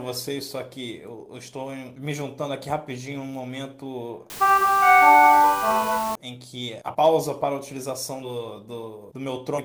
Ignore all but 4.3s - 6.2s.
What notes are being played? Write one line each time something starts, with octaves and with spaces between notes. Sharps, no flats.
G4
G4
F#5
D4
G4
B4
A3
A3